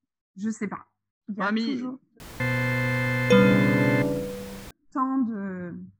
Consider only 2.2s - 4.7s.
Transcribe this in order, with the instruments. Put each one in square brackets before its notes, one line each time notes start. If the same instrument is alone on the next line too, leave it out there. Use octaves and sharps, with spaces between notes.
[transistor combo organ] B2 C5 A5
[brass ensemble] C#3 E3 D4 [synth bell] G3 B4